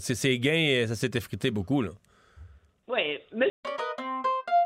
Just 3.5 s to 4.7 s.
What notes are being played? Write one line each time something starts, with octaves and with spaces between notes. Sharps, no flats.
C#4 D5
A#4 B4 D#5
C4
C5
F5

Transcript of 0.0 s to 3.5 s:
C'est- Ses gains, ça s'est effrité beaucoup. Là. Oui, M.